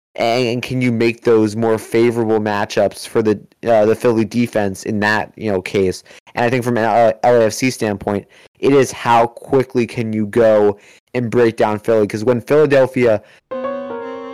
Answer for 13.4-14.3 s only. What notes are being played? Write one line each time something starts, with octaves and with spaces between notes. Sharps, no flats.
B3 C5
C#5
A#4
C4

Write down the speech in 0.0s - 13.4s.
And can you make those more favorable matchups for the uh, the Philly defense in that you know case? And I think from an LAFC standpoint, it is how quickly can you go and break down Philly because when Philadelphia